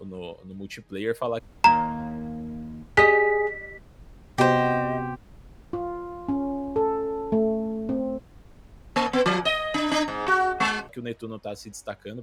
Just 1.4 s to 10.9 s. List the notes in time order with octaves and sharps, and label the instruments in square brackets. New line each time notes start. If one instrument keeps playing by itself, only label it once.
[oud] D#2 A#3 [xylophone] A#5
[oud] G4 D#5 [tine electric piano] G#4 [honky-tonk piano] B6
[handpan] C3 B3 F#4 [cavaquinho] G4 C5 [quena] D#5
[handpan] F4
C#4
A4
A3
C4
[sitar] A#3
B3
F3
D#5
D4
D4
G#2
F#4
G#3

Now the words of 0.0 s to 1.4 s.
no, no, multiplayer falar